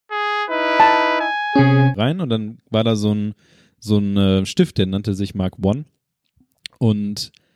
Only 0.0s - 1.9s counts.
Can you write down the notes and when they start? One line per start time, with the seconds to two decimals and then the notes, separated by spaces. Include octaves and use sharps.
0.11 G#4
0.50 D#4 E4 B4
0.80 A5
1.20 G#5
1.56 C3 C#4 G#4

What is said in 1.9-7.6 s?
rein und dann war da so ein so ein äh, Stift, der nannte sich Mark One und